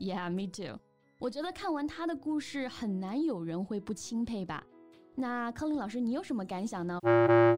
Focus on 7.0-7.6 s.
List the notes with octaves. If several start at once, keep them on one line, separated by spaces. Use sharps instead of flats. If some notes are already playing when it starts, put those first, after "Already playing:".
A#2
A#2